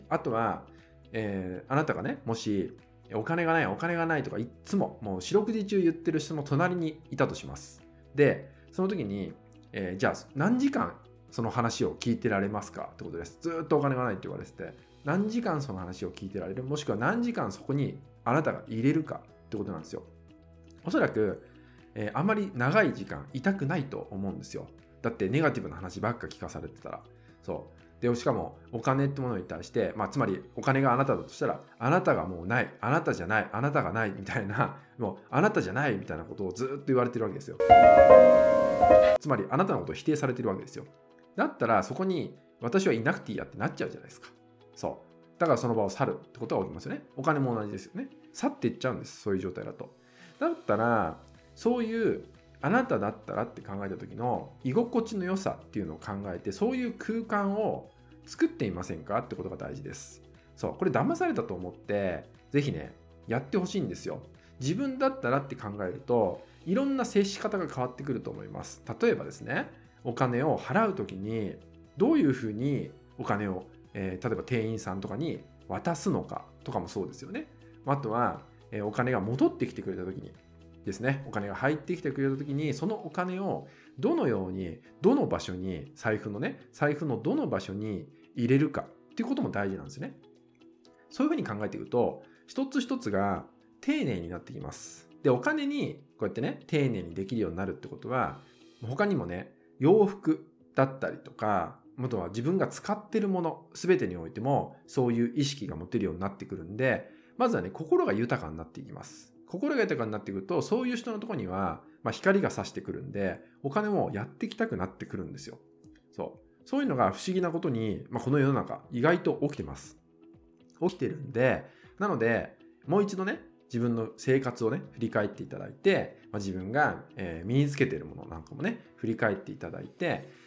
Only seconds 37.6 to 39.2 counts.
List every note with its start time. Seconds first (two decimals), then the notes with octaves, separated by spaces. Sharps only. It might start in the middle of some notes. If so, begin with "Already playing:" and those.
Already playing: A#4 C#5
37.70 F5
37.83 D#5
37.97 C#5
38.10 C5 D#5
38.81 F5
38.90 C5 D#5